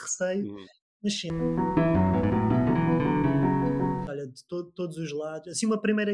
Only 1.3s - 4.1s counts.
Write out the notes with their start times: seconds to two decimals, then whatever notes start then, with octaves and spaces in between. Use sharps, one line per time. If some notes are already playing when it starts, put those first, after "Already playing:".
Already playing: E3
1.39 B3
1.57 F#3
1.77 E3 E4
1.95 F#2 F#3
2.13 G#2 B3
2.23 G#2
2.32 A2 F#3
2.50 B2 E4
2.67 D3 F#3
2.75 E3
2.87 B3
3.00 D3 F#3
3.24 C#3 E4
3.43 F#3
3.61 B3
3.80 F#3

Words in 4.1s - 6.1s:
olha, de to, todos os lados. Assim, uma primeira